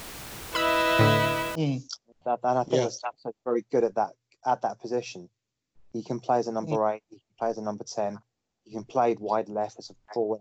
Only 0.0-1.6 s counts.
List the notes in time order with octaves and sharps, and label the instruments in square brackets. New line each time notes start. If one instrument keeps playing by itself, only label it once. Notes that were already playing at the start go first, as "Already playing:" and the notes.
[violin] E4 E5 [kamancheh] B4 D#5 [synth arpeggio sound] B5 E6
[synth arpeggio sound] A2 D3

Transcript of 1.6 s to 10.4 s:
Mm. That, and I think Yeah. Very good at that at that position. He can play as a number eight. He can play as a number ten. He can play wide left as a forward.